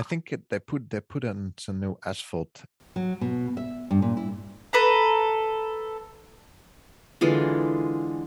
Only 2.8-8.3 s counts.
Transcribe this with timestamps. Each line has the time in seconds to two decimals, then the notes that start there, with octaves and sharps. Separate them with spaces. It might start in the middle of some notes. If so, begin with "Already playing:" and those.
2.96 F#3
3.21 B2
3.57 E5
3.91 G2
4.02 A#2
4.17 E4
4.73 A4 B4 A#5
7.21 D3 E3 G#3 F4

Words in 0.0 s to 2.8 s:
I think they put they put on some new asphalt